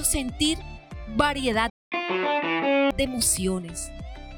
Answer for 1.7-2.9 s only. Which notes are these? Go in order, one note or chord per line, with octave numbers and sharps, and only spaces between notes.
F4
F#3
D4
E3
C#4